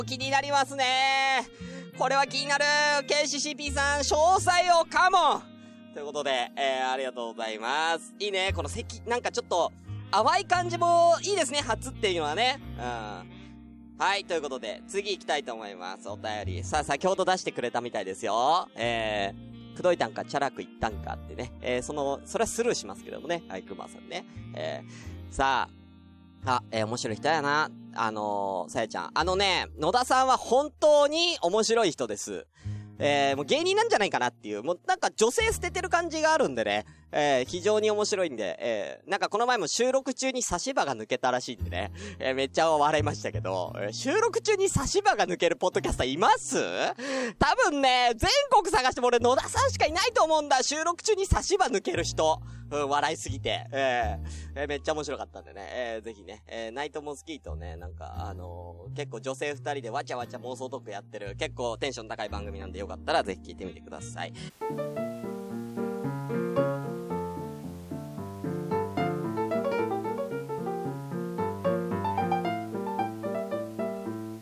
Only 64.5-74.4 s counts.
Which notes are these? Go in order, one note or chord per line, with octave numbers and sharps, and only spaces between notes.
A4
D3 A3
D5
A#2 E5
G3 A#3
A#2
G3 A#3
C#3
F3 A#3
C#3 C#5
F3 A#3
F2 A4
D3 A3
F2
D3 A3
G2
D3 F3
G2 A4
D3 F3 F5
A2
A4
G3 A#3 E5
C#5
A#4
A2 A4
G4
G3 A#3 A4
C#5
C#3 A#4
A4
F3 A#3
G4
C#3
F3 A#3
G2 A4
F3 A#3 C#5
G2
A5
F3 A#3 G5
G5
A2 F5
G3 A#3
A5
A2 G5
G3 A#3 D5
E5
A2 D5
G3 A#3 E5
A2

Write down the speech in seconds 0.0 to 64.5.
気になりますね。これは気になる !KCCP さん、詳細をカモン ということで、えー、ありがとうございます。いいね、この席、なんかちょっと、淡い感じもいいですね、初っていうのはね。うん。はい、ということで、次行きたいと思います。お便り。さあ、先ほど出してくれたみたいですよ。えー、くどいたんか、チャラく言ったんかってね。えー、その、それはスルーしますけどもね。はい、くまさんね。えー、さあ、あ、えー、面白い人やな。あのー、さやちゃん。あのね、野田さんは本当に面白い人です。えー、もう芸人なんじゃないかなっていう、もうなんか女性捨ててる感じがあるんでね、えー、非常に面白いんで、えー、なんかこの前も収録中に差し歯が抜けたらしいんでね、えー、めっちゃ笑いましたけど、えー、収録中に差し歯が抜けるポッドキャスターいます？多分ね、全国探しても俺野田さんしかいないと思うんだ、収録中に差し歯抜ける人。うん、笑いすぎて、えー、えー、めっちゃ面白かったんでね、えー、ぜひね、えー、ナイトモスキーとね、なんか、あのー、結構女性二人でわちゃわちゃ妄想トークやってる、結構テンション高い番組なんでよかったらぜひ聞いてみてください。